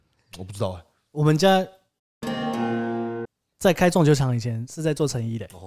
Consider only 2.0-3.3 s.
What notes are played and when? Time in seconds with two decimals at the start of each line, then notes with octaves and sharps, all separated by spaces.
2.23 D#3 A#3 C4
2.53 A#2